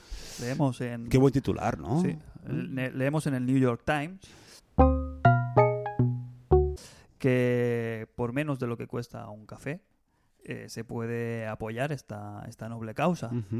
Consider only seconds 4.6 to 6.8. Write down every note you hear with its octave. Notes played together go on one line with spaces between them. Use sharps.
D2 C4 C5 D#6
B2 F5 B5 F6 A#6
B2 G#4 D#5 A5 C#7
G#5
B2
D2 F#4